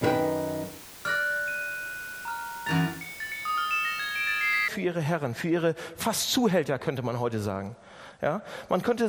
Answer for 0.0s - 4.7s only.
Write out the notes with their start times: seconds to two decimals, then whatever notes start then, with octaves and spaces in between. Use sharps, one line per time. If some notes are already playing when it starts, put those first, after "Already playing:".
0.01 F#2 D#3 D#4 A#4 B4 G5
1.05 D5 F6 F#6 A#6
1.48 D#7
2.25 A#5 F6
2.66 F#2 E3 A#5 A6
3.01 C#7
3.20 A6
3.32 C#7
3.45 D#6
3.58 F6
3.71 E7
3.85 A#6
3.99 G#6
4.16 D7
4.27 A6
4.41 C7
4.53 B6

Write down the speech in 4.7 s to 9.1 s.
für ihre Herren, für ihre fast Zuhälter, könnte man heute sagen. Ja? Man könnte